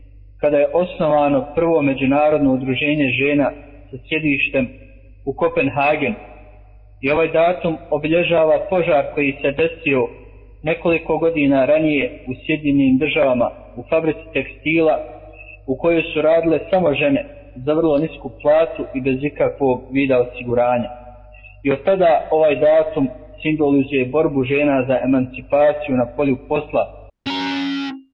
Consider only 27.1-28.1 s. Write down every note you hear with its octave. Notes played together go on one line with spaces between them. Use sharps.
C#4 A#5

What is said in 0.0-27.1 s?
kada je osnovano prvo međunarodno udruženje žena sa sjedištem u Kopenhagen i ovaj datum obilježava požar koji se desio nekoliko godina ranije u Sjedinim državama u fabrici tekstila u kojoj su radile samo žene za vrlo nisku platu i bez ikakvog vida osiguranja. I od tada ovaj datum simbolizuje borbu žena za emancipaciju na polju posla,